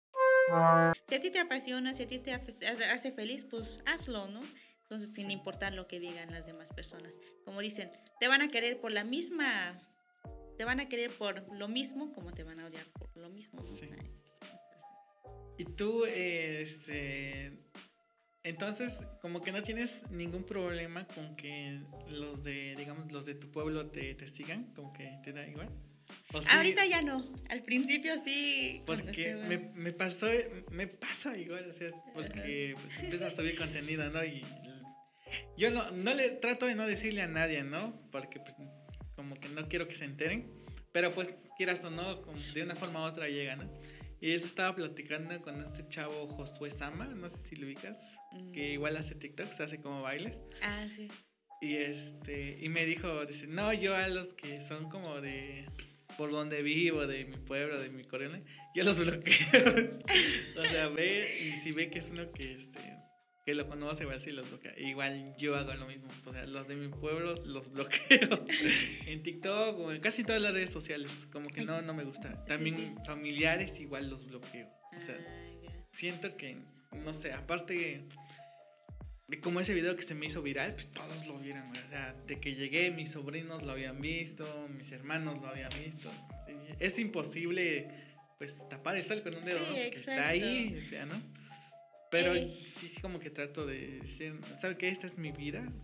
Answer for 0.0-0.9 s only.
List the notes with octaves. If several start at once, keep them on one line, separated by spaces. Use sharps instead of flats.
C5
E3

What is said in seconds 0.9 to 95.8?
Si a ti te apasiona, si a ti te hace feliz, pues hazlo, ¿no? Entonces, sin importar lo que digan las demás personas. Como dicen, te van a querer por la misma, te van a querer por lo mismo como te van a odiar por lo mismo. Sí. y tú, este entonces, como que no tienes ningún problema con que los de, digamos, los de tu pueblo te, te sigan, como que te da igual. Ahorita ya no, al principio sí. Porque me, me, pasó, me pasa igual, o sea, porque pues empiezo a subir contenido, ¿no? Y yo no, no le trato de no decirle a nadie, ¿no? Porque pues como que no quiero que se enteren, pero pues quieras o no, de una forma u otra llega, ¿no? Y eso estaba platicando con este chavo Josué Sama, no sé si lo ubicas, que mm. igual hace TikToks, hace como bailes. Ah, sí. Y este, y me dijo, dice, no, yo a los que son como de por donde vivo, de mi pueblo, de mi corona, yo los bloqueo. o sea, ve, y si ve que es uno que este que lo conoce, igual sí los bloquea. Igual yo hago lo mismo. O sea, los de mi pueblo los bloqueo. en TikTok o en casi todas las redes sociales. Como que no, no me gusta. También familiares igual los bloqueo. O sea, ah, siento que, no sé, aparte de como ese video que se me hizo viral, pues todos lo vieron. O sea, de que llegué, mis sobrinos lo habían visto, mis hermanos lo habían visto. Es imposible, pues, tapar el sol con un dedo, ¿no? Porque está ahí, o sea, ¿no? Pero Eh. sí, como que trato de decir, ¿sabe que esta es mi vida?